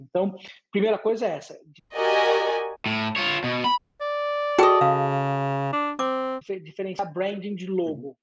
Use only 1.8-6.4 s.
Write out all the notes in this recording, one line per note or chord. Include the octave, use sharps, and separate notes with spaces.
F#4 G4 A#4 D5 D#5 G#5
A2
F4 C#5
B2
B5
D5
F#4 G#4 A4 D#5 G5
C#3 F5
D4
C4 D6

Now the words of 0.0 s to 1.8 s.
Então, primeira coisa é essa,